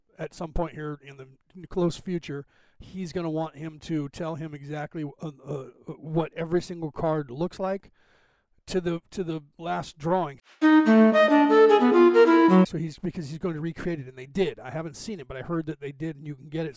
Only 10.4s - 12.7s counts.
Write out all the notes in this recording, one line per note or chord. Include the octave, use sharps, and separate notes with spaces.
D#4
A3
D#5
D4
A4
G#4
B3
F4
A#4
E4
F#3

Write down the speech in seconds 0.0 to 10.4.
at some point here in the close future, he's going to want him to tell him exactly uh, uh, what every single card looks like to the to the last drawing.